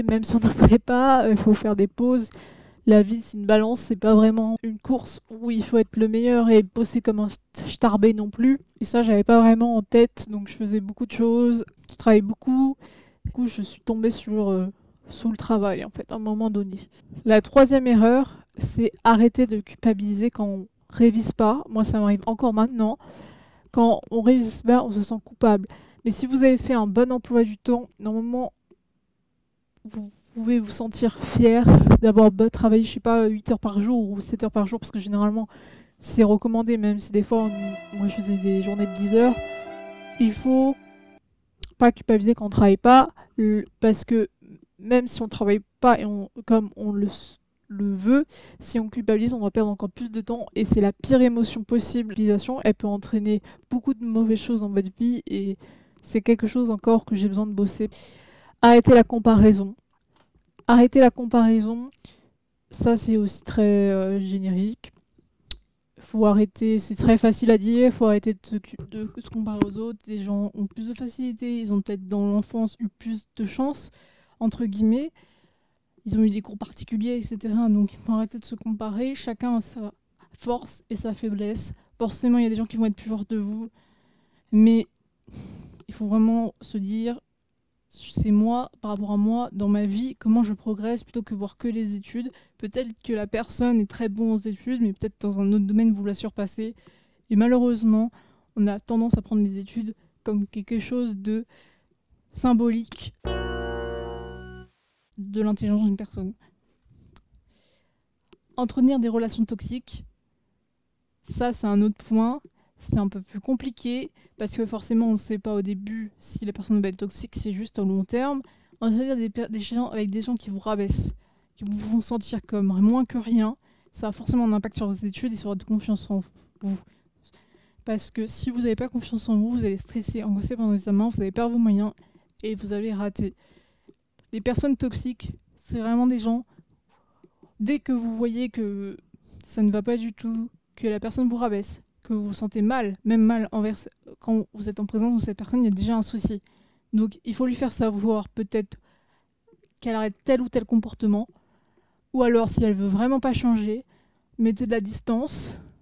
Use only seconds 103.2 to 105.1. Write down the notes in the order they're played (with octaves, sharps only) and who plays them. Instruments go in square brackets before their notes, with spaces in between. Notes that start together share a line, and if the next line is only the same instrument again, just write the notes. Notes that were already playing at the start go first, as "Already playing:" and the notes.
[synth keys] B1 F#4 F#6 [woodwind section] A#2